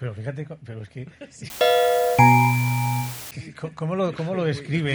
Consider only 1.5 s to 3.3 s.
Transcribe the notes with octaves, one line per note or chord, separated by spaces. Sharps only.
B4 D#5 F5
B2 G#5 A#5 D7